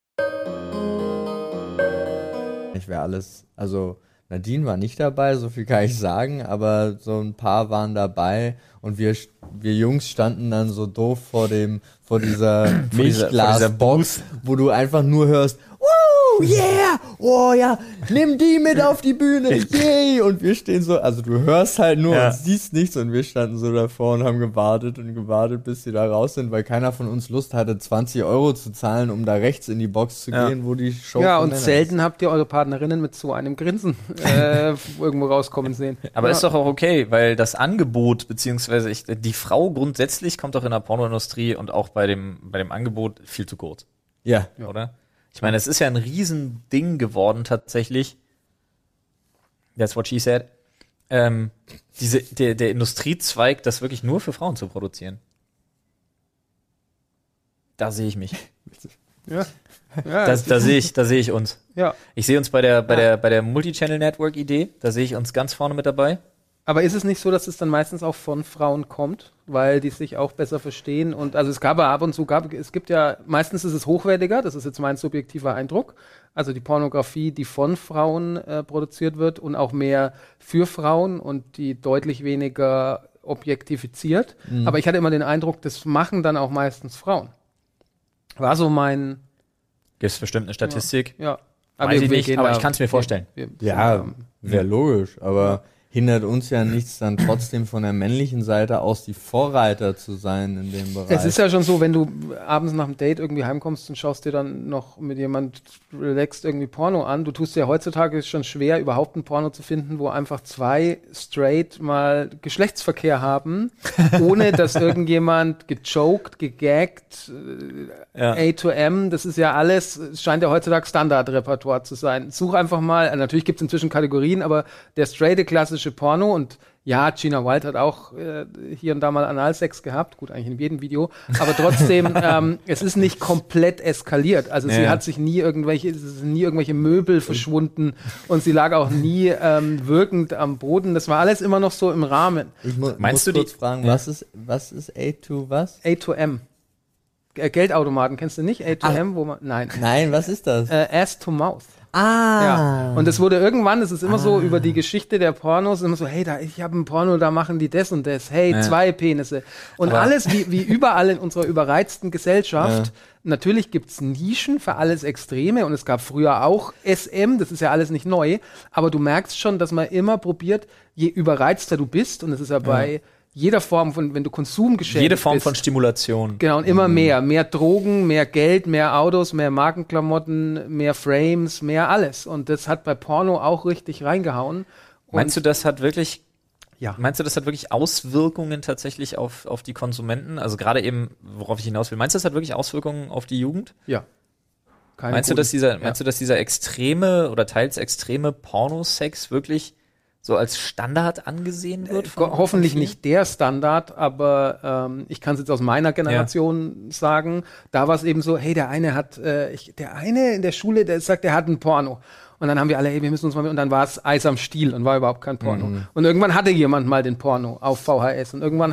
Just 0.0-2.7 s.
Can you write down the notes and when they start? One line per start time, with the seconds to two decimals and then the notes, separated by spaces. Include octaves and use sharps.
0.19 D#4 C#5
0.46 F2
0.72 G#3
0.99 D#3
1.26 D#4
1.52 F2
1.79 D#3 C#5
2.06 D#3
2.33 B3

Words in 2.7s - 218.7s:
nicht, wer alles, also Nadine war nicht dabei, so viel kann ich sagen, aber so ein paar waren dabei und wir, wir Jungs standen dann so doof vor dem, vor dieser Milchglasbox, wo du einfach nur hörst, Woo! oh yeah, oh ja, nimm die mit auf die Bühne, yay. Und wir stehen so, also du hörst halt nur Ja. und siehst nichts und wir standen so davor und haben gewartet und gewartet, bis sie da raus sind, weil keiner von uns Lust hatte, 20 Euro zu zahlen, um da rechts in die Box zu Ja. gehen, wo die Show Ja, und selten habt ihr eure Partnerinnen mit so einem Grinsen äh, irgendwo rauskommen sehen. Aber ja. ist doch auch okay, weil das Angebot, beziehungsweise ich, die Frau grundsätzlich kommt doch in der Pornoindustrie und auch bei dem, bei dem Angebot viel zu kurz, Ja, oder? Ich meine, es ist ja ein Riesending geworden tatsächlich. That's what she said. Ähm, diese, der, der Industriezweig, das wirklich nur für Frauen zu produzieren. Da sehe ich mich. Ja. Ja, Das, da sehe ich, da sehe ich uns. ja. Ich sehe uns bei der, bei Ja. der, bei der Multichannel Network Idee. Da sehe ich uns ganz vorne mit dabei. Aber ist es nicht so, dass es dann meistens auch von Frauen kommt, weil die sich auch besser verstehen? Und also es gab ja ab und zu, gab, es gibt ja, meistens ist es hochwertiger, das ist jetzt mein subjektiver Eindruck. Also die Pornografie, die von Frauen äh, produziert wird und auch mehr für Frauen und die deutlich weniger objektifiziert. Aber ich hatte immer den Eindruck, das machen dann auch meistens Frauen. War so mein, Gibt es bestimmt eine Statistik. ja. Weiß ich nicht, aber ich kann's mir vorstellen. Wir, ja, ähm, wäre logisch, aber hindert uns ja nichts dann trotzdem von der männlichen Seite aus die Vorreiter zu sein in dem Bereich. Es ist ja schon so, wenn du abends nach dem Date irgendwie heimkommst und schaust dir dann noch mit jemand relaxed irgendwie Porno an. Du tust dir heutzutage ist schon schwer, überhaupt ein Porno zu finden, wo einfach zwei straight mal Geschlechtsverkehr haben, ohne dass irgendjemand gechoked, gegaggt, Ja. A to M, das ist ja alles, es scheint ja heutzutage Standardrepertoire zu sein. Such einfach mal, äh, natürlich gibt es inzwischen Kategorien, aber der straighte klassische Porno und ja, Gina Wild hat auch äh, hier und da mal Analsex gehabt, gut, eigentlich in jedem Video, aber trotzdem, ähm, es ist nicht komplett eskaliert. Also sie Ja. hat sich nie irgendwelche, es sind nie irgendwelche Möbel verschwunden und sie lag auch nie ähm, wirkend am Boden. Das war alles immer noch so im Rahmen. ich mu Meinst muss du die- kurz fragen, Ja. was ist, was ist A2 was? A to M. Äh, Geldautomaten, kennst du nicht? A to Ach. M, wo man, nein. Nein, was ist das? Äh, Ass to Mouth. Ah. Ja. Und es wurde irgendwann, es ist immer so über die Geschichte der Pornos, immer so, hey, da, ich habe ein Porno, da machen die das und das, hey, Ja. zwei Penisse. Und Aber- alles wie, wie überall in unserer überreizten Gesellschaft. Natürlich gibt's Nischen für alles Extreme und es gab früher auch SM, das ist ja alles nicht neu, aber du merkst schon, dass man immer probiert, je überreizter du bist, und das ist ja bei jeder Form von, wenn du Konsumgeschädigt Jede Form bist, von Stimulation. Genau, und immer mehr. Mehr Drogen, mehr Geld, mehr Autos, mehr Markenklamotten, mehr Frames, mehr alles. Und das hat bei Porno auch richtig reingehauen. Und Meinst du, das hat wirklich, Ja. meinst du, das hat wirklich Auswirkungen tatsächlich auf, auf die Konsumenten? Also gerade eben, worauf ich hinaus will, meinst du, das hat wirklich Auswirkungen auf die Jugend? Ja. Keine Meinst du, guten. dass dieser, Ja. meinst du, dass dieser extreme oder teils extreme Pornosex wirklich so als Standard angesehen wird? von- Go- Hoffentlich nicht der Standard, aber ähm, ich kann es jetzt aus meiner Generation sagen. Da war es eben so, hey, der eine hat, äh, ich, der eine in der Schule, der sagt, der hat ein Porno. Und dann haben wir alle, hey, wir müssen uns mal, mit- und dann war es Eis am Stiel und war überhaupt kein Porno. Mhm. Und irgendwann hatte jemand mal den Porno auf VHS und irgendwann